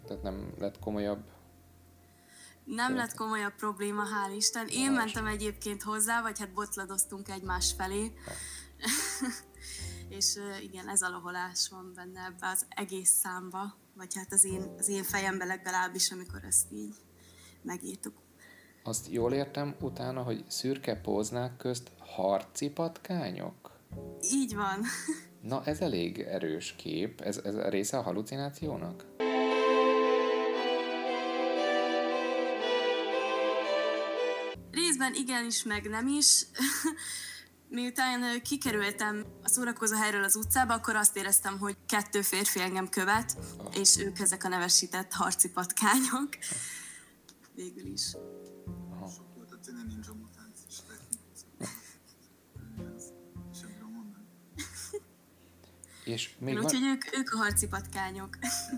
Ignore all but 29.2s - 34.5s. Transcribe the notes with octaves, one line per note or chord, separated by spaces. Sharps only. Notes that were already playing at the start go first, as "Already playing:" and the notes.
Already playing: C4 E4 A4
C5
B4
B3 E4 G4 B4
C5
D5
C5
A3 E4 G4 B4
C5
D5
B4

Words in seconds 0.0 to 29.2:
Tehát nem lett komolyabb nem lett komolyabb probléma, hál' Isten. Én Más. mentem egyébként hozzá, vagy hát botladoztunk egymás felé. és igen, ez a loholás van benne ebbe az egész számba, vagy hát az én, az én fejembe legalábbis, amikor ezt így megírtuk. Azt jól értem utána, hogy szürke póznák közt harci patkányok? Így van. Na, ez elég erős kép. Ez, ez a része a halucinációnak?